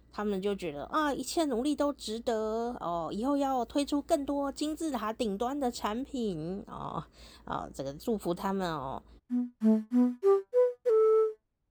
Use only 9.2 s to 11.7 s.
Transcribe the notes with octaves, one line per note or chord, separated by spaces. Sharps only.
B3
A3
B3
G4
B4
B4
A4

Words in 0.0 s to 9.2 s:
他们就觉得啊，一切努力都值得哦，以后要推出更多金字塔顶端的产品哦，哦，这个祝福他们哦，